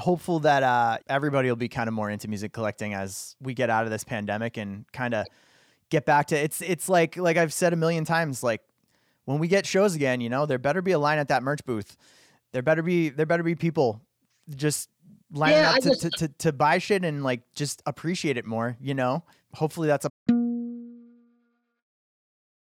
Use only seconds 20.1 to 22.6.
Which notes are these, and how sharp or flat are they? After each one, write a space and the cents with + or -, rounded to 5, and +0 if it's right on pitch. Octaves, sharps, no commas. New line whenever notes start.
A#3 +35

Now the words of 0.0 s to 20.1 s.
hopeful that uh, everybody will be kind of more into music collecting as we get out of this pandemic and kind of get back to it's it's like like I've said a million times, like when we get shows again, you know, there better be a line at that merch booth. There better be there better be people just lining Yeah, up to, just- to, to, to buy shit and like just appreciate it more, you know? Hopefully that's a